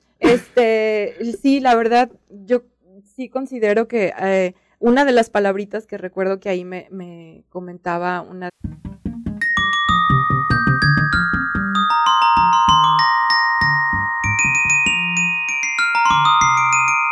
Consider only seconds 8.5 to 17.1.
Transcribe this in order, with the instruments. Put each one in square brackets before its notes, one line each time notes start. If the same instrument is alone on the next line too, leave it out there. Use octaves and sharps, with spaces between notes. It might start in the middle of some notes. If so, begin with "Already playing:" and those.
[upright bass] D#3
G3
A#3
G#3
[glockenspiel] A#6
[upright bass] G3 [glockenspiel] D6
[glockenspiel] D6
[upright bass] F3 [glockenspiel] D#6
[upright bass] C3
C3
[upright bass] A#2 [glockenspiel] G6
[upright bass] C3
[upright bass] D3 [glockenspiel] G#6
[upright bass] D#3
[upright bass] F3 [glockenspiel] F6
[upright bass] C4
G3
[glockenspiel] D#6
A#5
C6
A#5
[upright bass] F3 [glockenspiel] A#5
[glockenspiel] C6
[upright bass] D#3 [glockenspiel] C6
[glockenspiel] D6
A#6
A#6
[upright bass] D3 [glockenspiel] A#6
[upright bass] G2
[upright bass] G#2 [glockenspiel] D7
[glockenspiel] D#7
[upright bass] C3
[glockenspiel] D#7
[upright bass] D3
[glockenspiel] D#7
[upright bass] F3 [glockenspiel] F7
[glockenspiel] D#7
D7
C7
F6
A#5
C6
[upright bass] D3 [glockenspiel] D6
[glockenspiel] D#6
[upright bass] C3 [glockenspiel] C7
[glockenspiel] D7
D#7
D7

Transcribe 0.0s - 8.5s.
este, sí, la verdad, yo sí considero que eh, una de las palabritas que recuerdo que ahí me, comentaba una